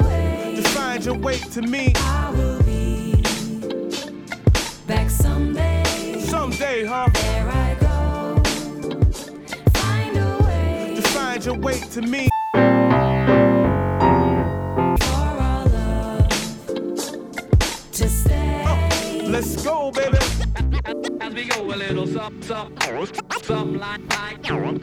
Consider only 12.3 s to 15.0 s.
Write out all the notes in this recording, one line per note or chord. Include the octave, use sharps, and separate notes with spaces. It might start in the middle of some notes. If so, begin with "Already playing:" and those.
Already playing: A5
A#2 G3 C4
C2
A#2 G3 C4
F#1
E2 C3 F3 A#5
F#1
C3 F3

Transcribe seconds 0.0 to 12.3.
Way to me. I will be back someday. Someday, huh? There I go. Find a way. Just find your way to me.